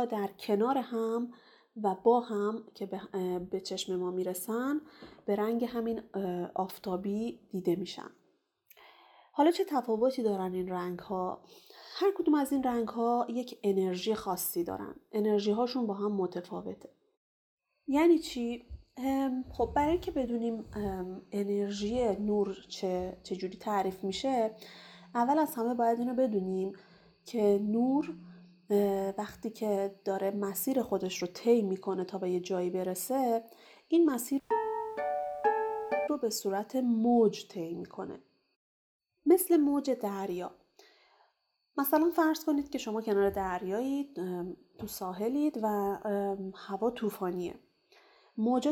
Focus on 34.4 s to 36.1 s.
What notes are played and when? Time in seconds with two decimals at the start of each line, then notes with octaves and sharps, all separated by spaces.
34.50 A4 A#5
34.97 D5 F#5
35.44 A4 G#5
35.91 D5 G5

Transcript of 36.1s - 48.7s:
رو به صورت موج طی می‌کنه. مثل موج دریا. مثلا فرض کنید که شما کنار دریایید تو ساحلید و هوا طوفانیه. موجا